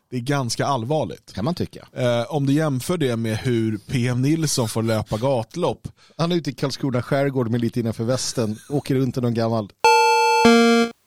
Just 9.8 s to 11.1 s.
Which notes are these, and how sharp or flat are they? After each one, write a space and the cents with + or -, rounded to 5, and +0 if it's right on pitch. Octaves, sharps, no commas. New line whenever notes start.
A#4 +10 A5 +0
A#3 +0 A#4 -10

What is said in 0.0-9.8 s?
Det är ganska allvarligt. Kan man tycka. Eh, om du jämför det med hur PM Nilsson får löpa gatlopp. Han är ute i Karlskrona skärgård med lite innanför västen, åker runt i någon gammal,